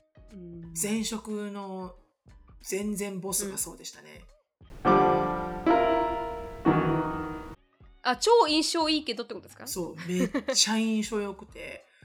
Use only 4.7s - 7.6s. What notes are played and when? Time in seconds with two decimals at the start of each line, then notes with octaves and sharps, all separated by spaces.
4.85 D3 F3 G3 D6
5.66 E4 F4 A#4
6.65 D#3 E3 F#4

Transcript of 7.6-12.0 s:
あ超印象いいけどってことですか？そう、めっちゃ印象良くて、